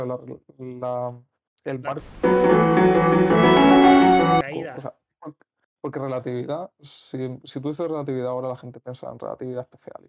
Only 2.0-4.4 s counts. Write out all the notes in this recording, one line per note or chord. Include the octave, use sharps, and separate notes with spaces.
F#3 B3 F#4
F#3
E3 A3
F#3
E3
F#3
E3 A3 E5
F#3 B3
A3 C#4
C#4 F#4
C#4 F#4 F#5
F#3
E3